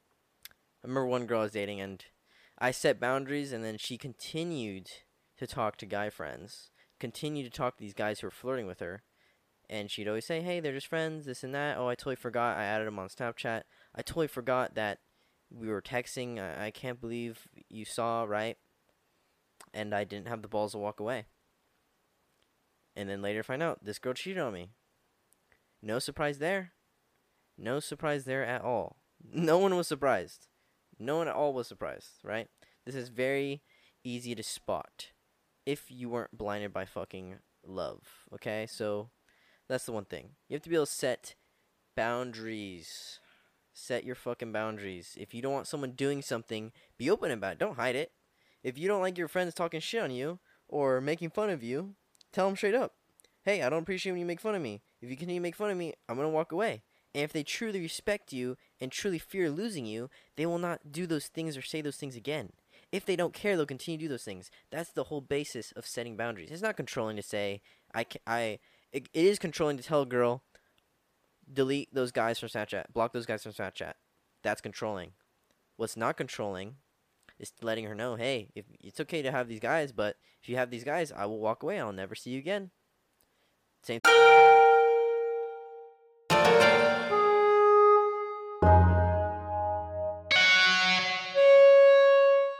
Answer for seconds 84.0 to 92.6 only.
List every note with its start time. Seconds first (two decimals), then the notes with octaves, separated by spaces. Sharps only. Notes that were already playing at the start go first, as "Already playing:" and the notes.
84.05 A#4 G5 F6
86.30 F3 A3 D5
86.44 A#3 F#4 C#5
86.60 C5 D5 F5 G5
87.11 G#4
88.62 F2 G#3 D#4
90.32 C#5 F#5
91.35 C#5